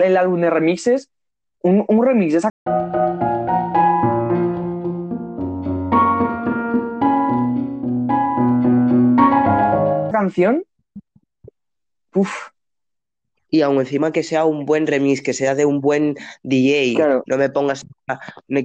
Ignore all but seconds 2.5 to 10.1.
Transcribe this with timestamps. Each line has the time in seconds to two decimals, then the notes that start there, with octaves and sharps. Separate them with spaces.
2.66 F3 D#5 F#5
2.94 F3 D#5 F#5
3.21 A#2 F5 G#5
3.47 F3 F#5 A#5
3.75 F3 G#5 B5
4.03 A#2
4.30 F3
4.57 F3
4.84 F3
5.11 A#3
5.38 F#2
5.66 F#2
5.92 A#3 A#5 C#6
6.20 A#3
6.46 A#3
6.74 A#3
7.01 C#4 G#5 B5
7.29 B2
7.56 C#4
7.83 B2
8.09 C#4 G#5 B5
8.37 B2
8.64 B2
8.91 B2
9.18 C#4 A#5 C#6
9.31 G#5 B5
9.45 G#2 F5 G#5
9.59 F5 G#5
9.72 D#3 C#5 F5